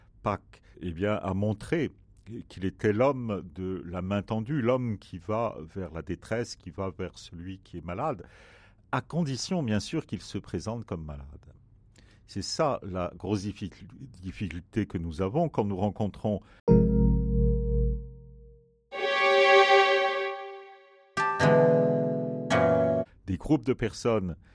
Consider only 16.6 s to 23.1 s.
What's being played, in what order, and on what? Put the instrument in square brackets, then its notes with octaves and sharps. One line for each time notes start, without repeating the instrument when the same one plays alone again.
[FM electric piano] A1 C3 F3 G#3 A#4
[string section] G4 C#5
[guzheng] G4 A5
B2 D3 E3 G#3
F#2 A#2 E3 F#3 C#4